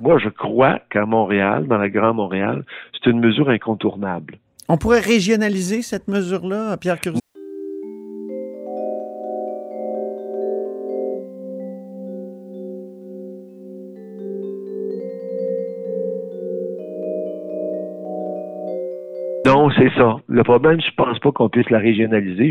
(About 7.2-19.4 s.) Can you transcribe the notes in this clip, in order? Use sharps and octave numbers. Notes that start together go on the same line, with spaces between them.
D#4 G4
A3
C4 C5
D5
F#5
F#4 D#5
F#5
F#4 F#5
D5
A3 C5
G4
F#4 G4
G4
A4
C4
C5
G3
G3
F#4
F#4
F#4
C4
G3 A4
G4
C4 G4
A4
F#3 A#4
C5
A#4
C5
A#4
F#3 C5
A#4
C5
A#4
F#3 A4
F#4
D#4 D#5
D#5
D#4 D5
D#5
F#3 D#5
F#5
F#4
D5
D#5
F#4 C5
D5
F#4 C5